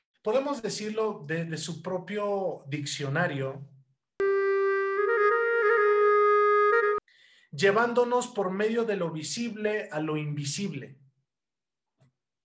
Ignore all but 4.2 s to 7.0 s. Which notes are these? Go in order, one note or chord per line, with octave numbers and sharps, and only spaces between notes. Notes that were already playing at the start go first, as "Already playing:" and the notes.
Already playing: G4
G#4
A#4
G#4
A#4
G#4
A#4
G#4
A#4
G#4